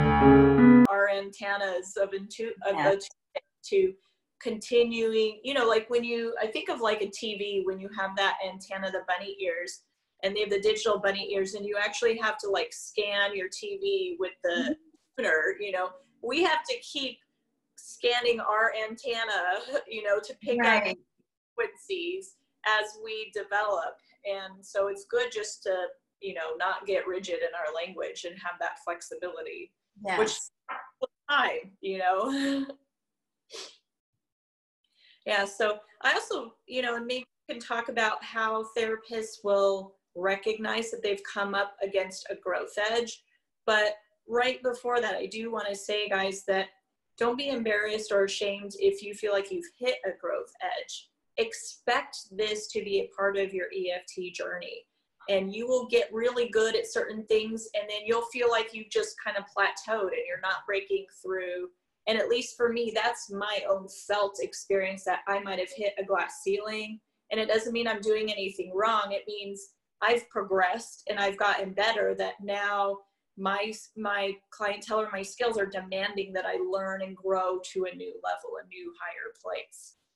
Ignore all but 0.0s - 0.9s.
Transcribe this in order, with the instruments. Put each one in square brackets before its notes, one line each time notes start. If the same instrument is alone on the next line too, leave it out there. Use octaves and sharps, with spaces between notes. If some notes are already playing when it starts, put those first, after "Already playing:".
Already playing: [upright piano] D2
C#3
B3